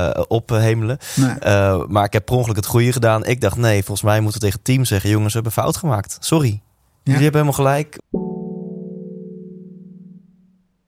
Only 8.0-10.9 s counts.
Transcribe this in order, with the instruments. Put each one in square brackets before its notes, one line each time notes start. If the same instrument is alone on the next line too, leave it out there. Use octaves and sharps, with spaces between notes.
[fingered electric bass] E3 F#3 A3